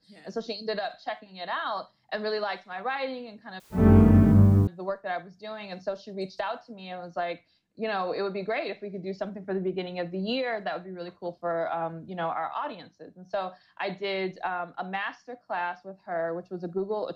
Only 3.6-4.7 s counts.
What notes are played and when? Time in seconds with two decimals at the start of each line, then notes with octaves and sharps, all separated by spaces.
3.73 G1 F#2 D#3 G3 A3
4.31 G2